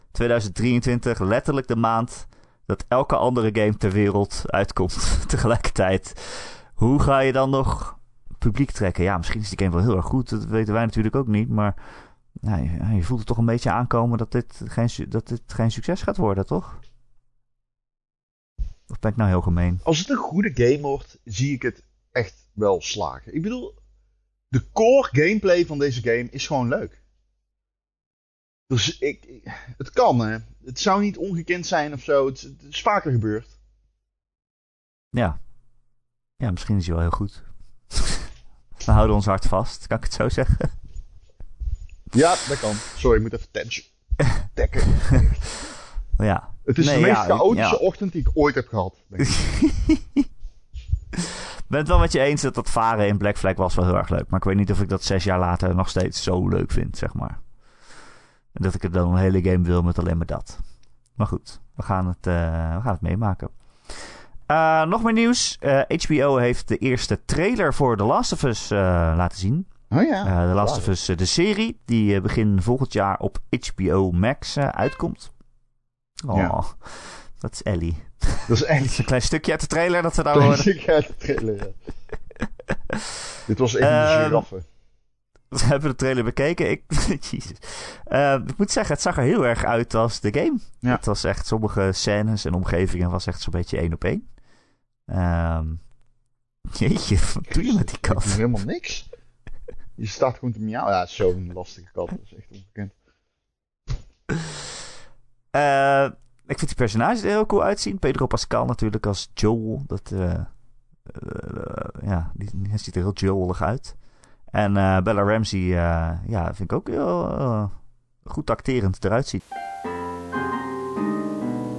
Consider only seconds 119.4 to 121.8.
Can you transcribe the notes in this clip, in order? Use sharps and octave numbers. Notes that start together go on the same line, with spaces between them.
F5 G5
F2 A4 B5 E6
F#2 C3 C4 G#4 C6 G6
C4 A#5 C6
D2 G#3 D4 D#4 D#5
B2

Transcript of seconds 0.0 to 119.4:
2023. Letterlijk de maand dat elke andere game ter wereld uitkomt tegelijkertijd. Hoe ga je dan nog publiek trekken? Ja, misschien is die game wel heel erg goed. Dat weten wij natuurlijk ook niet. Maar nou, je, je voelt het toch een beetje aankomen dat dit, geen, dat dit geen succes gaat worden, toch? Of ben ik nou heel gemeen? Als het een goede game wordt, zie ik het echt wel slagen. Ik bedoel, de core gameplay van deze game is gewoon leuk. Dus ik, het kan, hè. Het zou niet ongekend zijn of zo. Het, het is vaker gebeurd. Ja. Ja, misschien is hij wel heel goed. We houden ons hart vast, kan ik het zo zeggen? Ja, dat kan. Sorry, ik moet even tension. dekken. ja. Het is de meest chaotische ochtend die ik ooit heb gehad. Denk ik. ben het wel met je eens dat dat varen in Black Flag was wel heel erg leuk. Maar ik weet niet of ik dat zes jaar later nog steeds zo leuk vind, zeg maar. En dat ik er dan een hele game wil met alleen maar dat. Maar goed, we gaan het, uh, we gaan het meemaken. Uh, nog meer nieuws. Uh, eh, HBO heeft de eerste trailer voor The Last of Us laten zien. Oh ja. The Last of Us, de serie, die begin volgend jaar op HBO Max uitkomt. Oh, ja. dat is Ellie. Dat is Ellie. een klein stukje uit de trailer dat we daar horen. Een stukje uit de trailer, ja. Dit was even de giraffe. We hebben de trailer bekeken. Ik, Jesus. Uh, ik moet zeggen, het zag er heel erg uit als de game. Ja. Het was echt, sommige scènes en omgevingen was echt zo'n beetje één op één. Um, jeetje, wat doe je met die kat? Ik doe helemaal niks. Je staat gewoon te miauw. Ja, zo'n lastige kat. Dat is echt onbekend. Uh, ik vind die personages er heel cool uitzien. Pedro Pascal natuurlijk als Joel. Dat, uh, ja, die, die, ziet er heel Joelig uit. En Bella Ramsey, ja, vind ik ook heel goed acterend eruit zien.